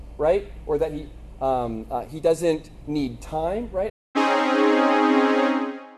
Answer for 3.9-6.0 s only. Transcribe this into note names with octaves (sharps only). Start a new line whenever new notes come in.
C4 C#4 D#4 G#4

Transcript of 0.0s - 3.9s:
right? Or that he, um, uh, he doesn't need time, right?